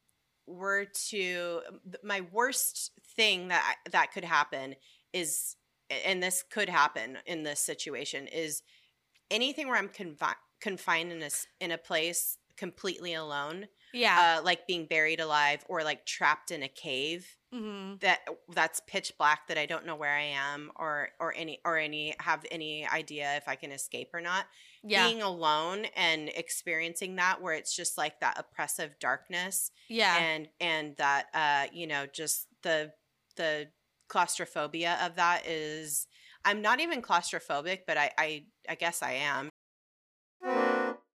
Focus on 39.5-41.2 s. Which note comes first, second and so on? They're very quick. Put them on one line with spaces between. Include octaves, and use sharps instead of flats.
F#4 C4 B4 A#3 D4